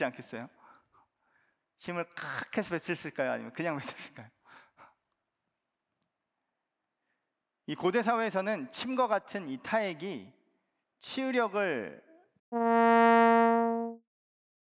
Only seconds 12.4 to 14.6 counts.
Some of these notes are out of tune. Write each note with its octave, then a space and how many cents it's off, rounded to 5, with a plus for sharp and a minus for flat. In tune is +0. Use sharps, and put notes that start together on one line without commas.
A#3 -15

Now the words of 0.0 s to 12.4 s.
않겠어요? 침을 칵 해서 뱉었을까요? 아니면 그냥 뱉었을까요? 이 고대 사회에서는 침과 같은 이 타액이 치유력을